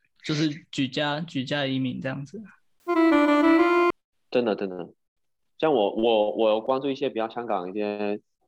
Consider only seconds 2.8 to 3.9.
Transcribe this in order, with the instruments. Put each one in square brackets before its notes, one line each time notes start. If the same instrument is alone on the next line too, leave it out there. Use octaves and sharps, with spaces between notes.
[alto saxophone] F4
E4
D4
D4
E4
F4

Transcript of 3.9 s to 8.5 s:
真的真的，像我我我有关注一些比较香港一些